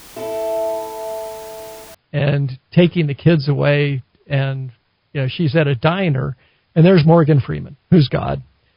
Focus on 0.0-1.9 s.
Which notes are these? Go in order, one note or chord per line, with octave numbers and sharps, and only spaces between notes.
E4 A4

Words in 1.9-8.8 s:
and taking the kids away. And you know, she's at a diner, and there's Morgan Freeman, who's God,